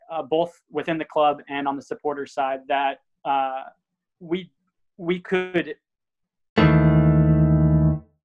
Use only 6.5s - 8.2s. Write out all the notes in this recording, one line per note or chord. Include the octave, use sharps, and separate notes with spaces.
D#2 G#2 D#3 E3 A3